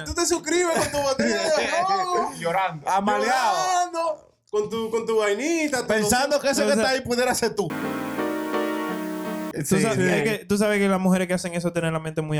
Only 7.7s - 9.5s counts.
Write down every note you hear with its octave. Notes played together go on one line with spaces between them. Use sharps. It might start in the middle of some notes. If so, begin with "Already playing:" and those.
Already playing: G2 D#3 A3 C4
G2 D#3 A3 C4
A3 D#4 F#4 A#4 D5
A3 D#4 F#4 A#4 D5
F#3 A3 D#4
F#3 A3 D#4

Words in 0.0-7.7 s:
Tú te suscribes con tu botella de Llorando. Llorando, con tu, con tu vainita. tu- Pensando que eso que está ahí pudiera ser tú.